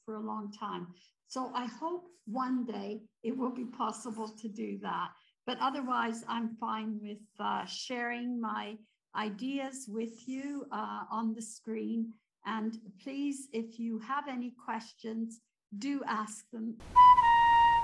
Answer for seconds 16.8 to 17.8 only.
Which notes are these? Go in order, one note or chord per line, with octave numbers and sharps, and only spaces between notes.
B5
B5
A#5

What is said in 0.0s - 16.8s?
for a long time. So I hope one day it will be possible to do that. But otherwise, I'm fine with uh, sharing my ideas with you uh, on the screen. And please, if you have any questions, do ask them